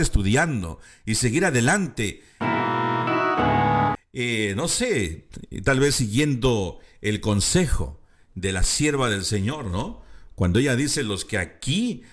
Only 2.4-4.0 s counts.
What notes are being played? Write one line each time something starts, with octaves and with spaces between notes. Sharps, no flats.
G#2 B2 E3 A#3 E4
D#4 E4 F#4 E5
D#2 A2 D3 G#3 B3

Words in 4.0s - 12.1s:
eh, no sé, tal vez siguiendo el consejo de la sierva del Señor, ¿no? Cuando ella dice los que aquí